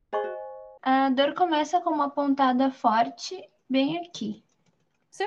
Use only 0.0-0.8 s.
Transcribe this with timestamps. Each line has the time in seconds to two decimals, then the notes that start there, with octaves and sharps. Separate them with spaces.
0.13 G#4 C5 D#5 G#5 C#6
0.24 F#4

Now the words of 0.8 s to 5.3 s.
A dor começa com uma pontada forte bem aqui. Você